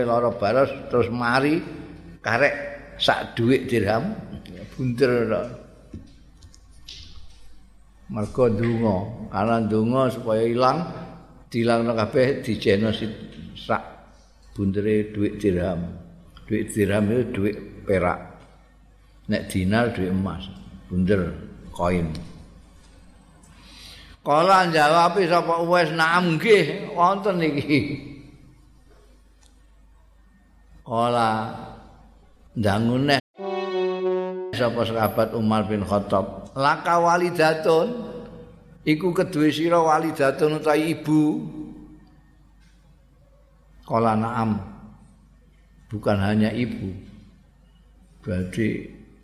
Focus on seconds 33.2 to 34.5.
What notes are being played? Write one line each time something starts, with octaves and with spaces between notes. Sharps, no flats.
G3 F#4
F#3
F#3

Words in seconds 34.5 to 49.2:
sapa sahabat Umar bin Khattab laka walidatun? Iku kedue sira walidatun utawi ibu. Kala naam bukan hanya ibu berarti